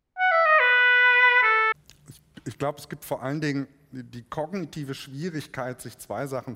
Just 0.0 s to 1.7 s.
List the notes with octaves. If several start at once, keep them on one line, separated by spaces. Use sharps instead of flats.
F#5
E5
D#5
B4
A4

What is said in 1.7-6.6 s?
Ich, ich glaube, es gibt vor allen Dingen die kognitive Schwierigkeit, sich zwei Sachen